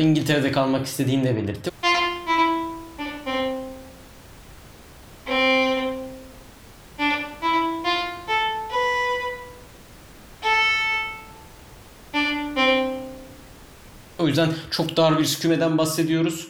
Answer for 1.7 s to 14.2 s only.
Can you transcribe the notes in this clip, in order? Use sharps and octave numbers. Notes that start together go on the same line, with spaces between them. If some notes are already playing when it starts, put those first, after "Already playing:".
F4
E4
D4
C4
C4
D4
E4
F4
A4
B4
A4
D4
C4